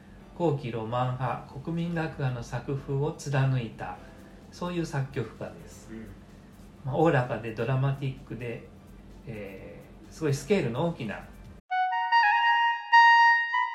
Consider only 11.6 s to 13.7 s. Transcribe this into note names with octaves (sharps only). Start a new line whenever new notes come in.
F#5
A#5
A#5
G#5
A#5
A#5
B5